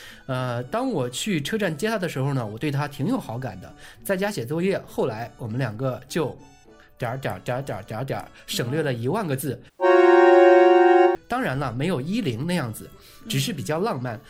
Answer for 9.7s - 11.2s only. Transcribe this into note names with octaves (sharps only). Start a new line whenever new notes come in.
F4 F#4 C#5 G5 A#5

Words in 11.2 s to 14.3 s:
当然了，没有一零那样子，只是比较浪漫。